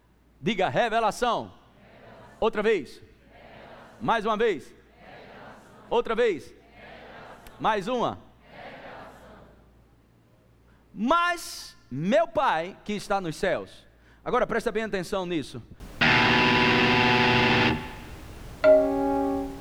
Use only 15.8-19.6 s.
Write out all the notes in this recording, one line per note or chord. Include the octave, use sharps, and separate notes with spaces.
D#2 B2
C#4 G4 D#5